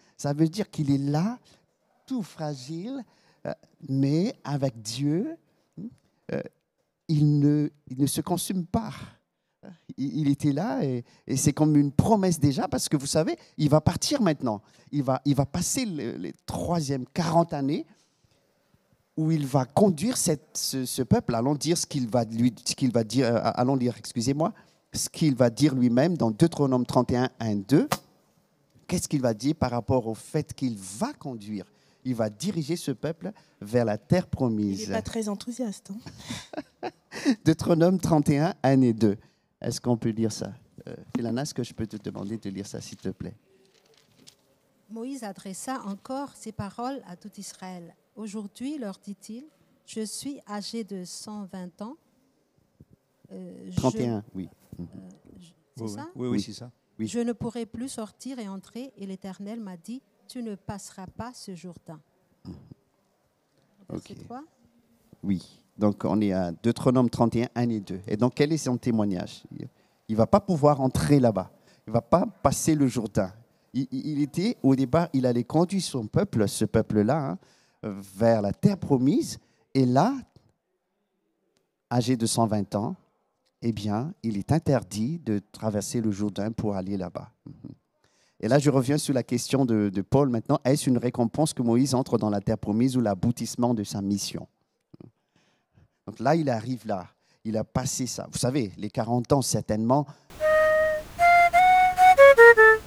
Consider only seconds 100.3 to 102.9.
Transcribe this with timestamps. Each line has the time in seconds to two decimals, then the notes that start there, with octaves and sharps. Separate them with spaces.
100.41 D#5
101.20 F5
101.53 F5
101.59 F#5
101.98 F#5
102.18 C#5
102.37 A#4
102.57 A4